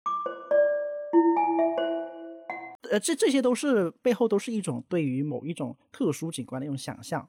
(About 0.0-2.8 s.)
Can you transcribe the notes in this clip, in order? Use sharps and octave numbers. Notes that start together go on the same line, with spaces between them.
D6
C5
D5
E4
G#5
E5
C5
F#5